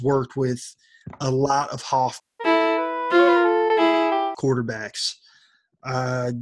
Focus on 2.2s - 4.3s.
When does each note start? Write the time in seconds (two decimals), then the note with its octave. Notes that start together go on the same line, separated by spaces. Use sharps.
2.40 A#4
2.45 E4 A4
2.78 B4
3.11 F4 C5
3.20 C#5
3.28 B4
3.36 A#4
3.45 A4
3.70 A4
3.78 E4 G#4
4.12 G4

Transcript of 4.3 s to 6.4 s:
quarterbacks. Uh,